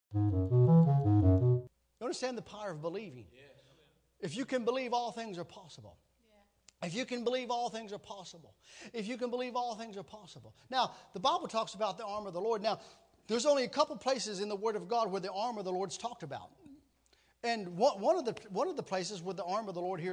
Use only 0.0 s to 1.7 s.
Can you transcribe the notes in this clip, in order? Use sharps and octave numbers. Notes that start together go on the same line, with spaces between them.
G#2
F#2
B2
E3
C#3
G#2
F#2
B2